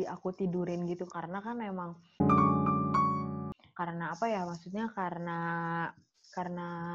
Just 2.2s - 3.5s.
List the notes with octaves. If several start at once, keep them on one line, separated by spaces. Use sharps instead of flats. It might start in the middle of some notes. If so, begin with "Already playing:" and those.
Already playing: F#2 D3 G#3
D6
C#6
D6
C#6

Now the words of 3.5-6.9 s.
karena apa ya? Maksudnya karena karena